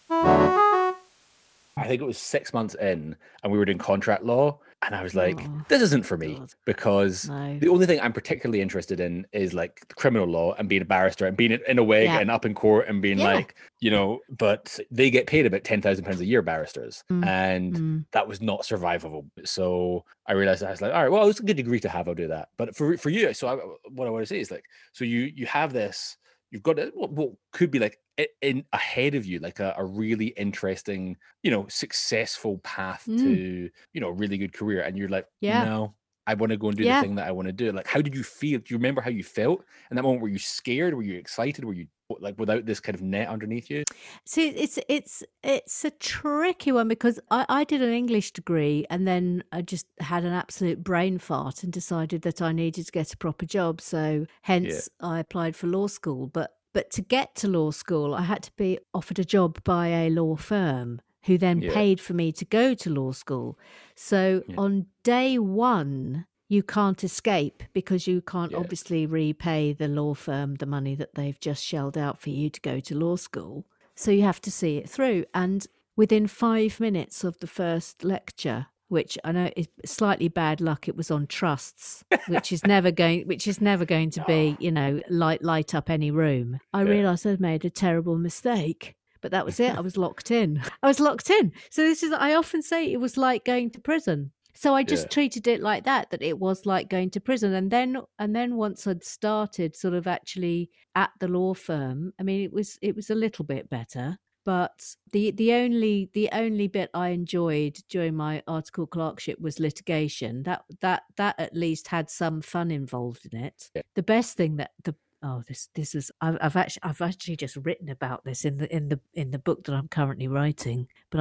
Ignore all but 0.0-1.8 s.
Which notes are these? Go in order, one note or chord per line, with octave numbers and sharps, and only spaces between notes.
E4
E2 D3 F#3 A3 F#4
F#4
G#4
F#4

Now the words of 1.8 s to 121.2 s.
I think it was six months in and we were doing contract law. And I was like, Oh, this isn't for me God. because No. the only thing I'm particularly interested in is like criminal law and being a barrister and being in a wig Yeah. and up in court and being Yeah. like, you know, but they get paid about £10,000 a year, barristers. Mm. And Mm. that was not survivable. So I realized I was like, all right, well, it's a good degree to have. I'll do that. But for for you, so I, what I want to say is like, so you you have this, you've got it, what, what could be like in ahead of you, like a, a really interesting, you know, successful path Mm. to you know a really good career, and you're like, Yeah. no. I want to go and do Yeah. the thing that I want to do. Like, how did you feel? Do you remember how you felt in that moment? Were you scared? Were you excited? Were you like without this kind of net underneath you? See, it's it's it's a tricky one because I, I did an English degree and then I just had an absolute brain fart and decided that I needed to get a proper job. So hence I applied for law school. But but to get to law school, I had to be offered a job by a law firm who then Yeah. paid for me to go to law school. So Yeah. on day one. You can't escape because you can't Yeah. obviously repay the law firm the money that they've just shelled out for you to go to law school. So you have to see it through. And within five minutes of the first lecture, which I know is slightly bad luck, it was on trusts, which is never going, which is never going to be, oh. you know, light light up any room. I Yeah. realised I'd made a terrible mistake. But that was it. I was locked in. I was locked in. So this is. I often say it was like going to prison. So I just Yeah. treated it like that. That it was like going to prison. And then, and then once I'd started, sort of actually at the law firm. I mean, it was it was a little bit better. But the the only the only bit I enjoyed during my article clerkship was litigation. That that that at least had some fun involved in it. Yeah. The best thing that the oh this this is I've, I've actually I've actually just written about this in the in the in the book that I'm currently writing, but